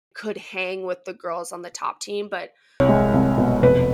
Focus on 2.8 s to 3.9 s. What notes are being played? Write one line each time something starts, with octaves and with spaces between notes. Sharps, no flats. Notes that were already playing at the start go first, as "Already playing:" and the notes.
Already playing: C2 C#5
G#3
C2
B2
F1 B4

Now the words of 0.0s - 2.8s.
could hang with the girls on the top team, but